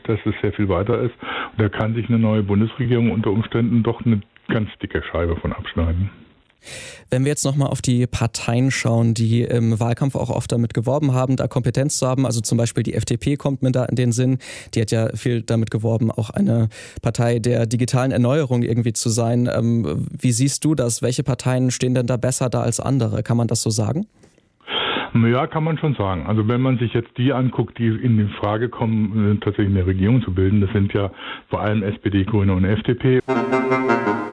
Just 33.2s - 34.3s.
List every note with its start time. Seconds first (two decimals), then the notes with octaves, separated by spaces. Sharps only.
33.28 C3
33.34 A#2
33.52 C3
33.71 C3
33.88 A#2
34.06 G#2